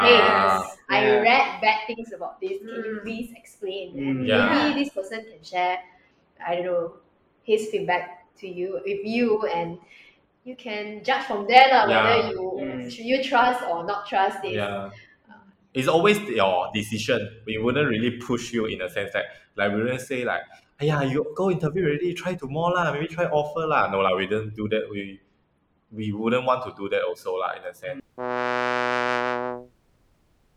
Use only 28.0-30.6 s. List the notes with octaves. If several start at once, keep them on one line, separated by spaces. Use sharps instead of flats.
B2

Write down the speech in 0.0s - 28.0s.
Hey, Yes. I read bad things about this. Can you Mm. please explain? Mm. And Yeah. maybe this person can share, I don't know, his feedback to you with you, and you can judge from there lah, Yeah. whether you Mm. you trust or not trust this. Yeah. It's always your decision. We wouldn't really push you in a sense that like we wouldn't say like, yeah, you go interview already, try tomorrow lah, maybe try offer lah. No lah, we didn't do that. We we wouldn't want to do that also lah in a sense.